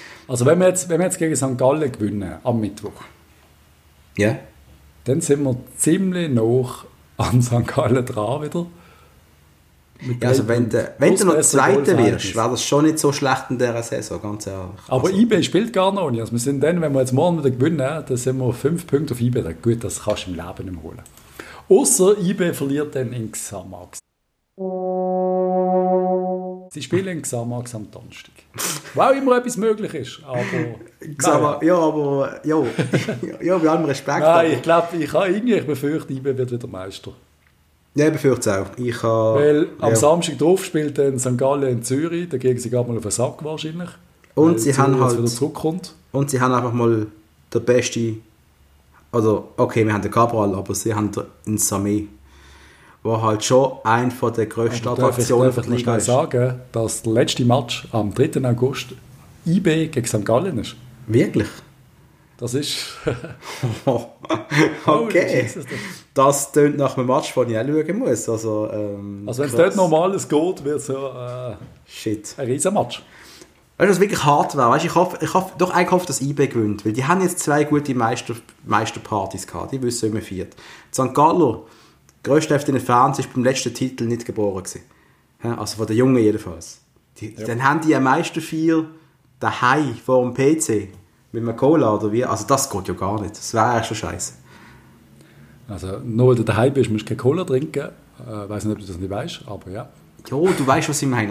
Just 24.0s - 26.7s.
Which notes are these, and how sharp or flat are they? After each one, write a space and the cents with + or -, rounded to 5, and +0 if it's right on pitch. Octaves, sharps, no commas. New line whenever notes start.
F#3 -5